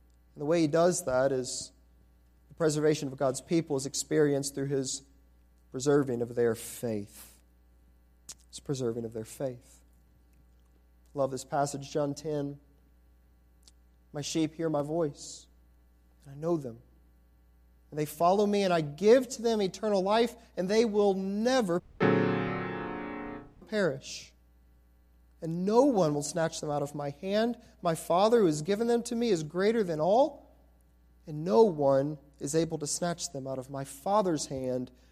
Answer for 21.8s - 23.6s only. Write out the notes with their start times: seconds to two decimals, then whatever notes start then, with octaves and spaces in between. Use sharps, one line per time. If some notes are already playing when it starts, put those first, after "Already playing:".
22.00 A#2 D3 F#3 C4 G#4 A4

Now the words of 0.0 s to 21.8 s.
And the way he does that is the preservation of God's people is experienced through his preserving of their faith. It's preserving of their faith. Love this passage, John 10. My sheep hear my voice, and I know them. And they follow me, and I give to them eternal life, and they will never